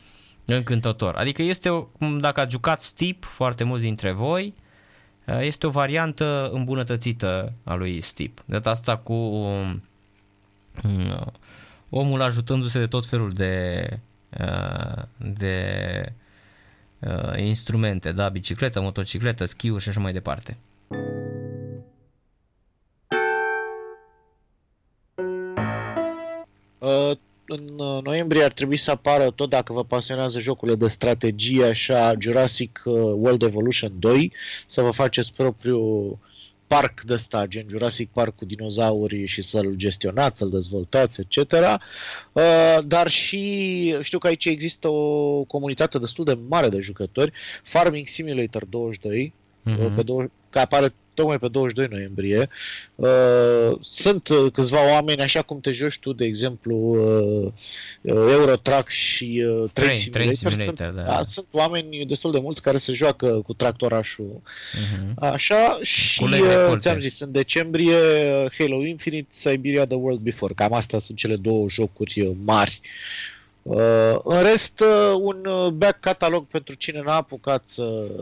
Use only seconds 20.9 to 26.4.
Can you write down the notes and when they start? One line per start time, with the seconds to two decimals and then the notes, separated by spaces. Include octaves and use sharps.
20.91 G#2 C#3 B3 A6
23.12 F#4 A4 G5
25.18 F#3
25.57 A1
25.96 E4